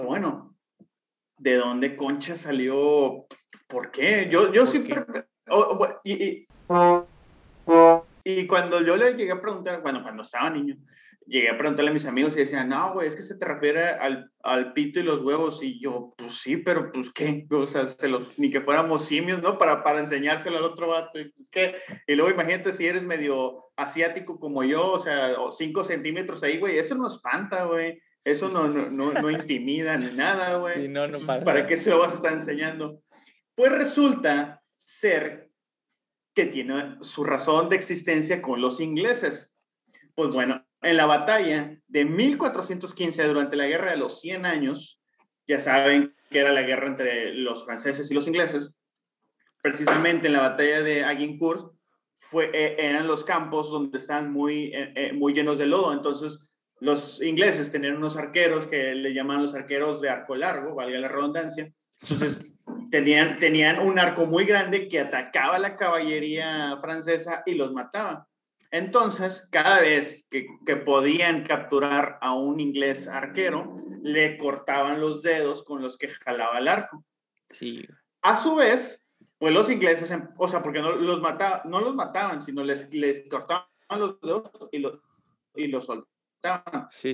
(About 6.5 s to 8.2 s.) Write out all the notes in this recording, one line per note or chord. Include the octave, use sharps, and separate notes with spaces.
F3
E3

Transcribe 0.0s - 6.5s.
bueno, ¿de dónde concha salió? ¿Por qué? Yo, yo ¿Por siempre, y, y-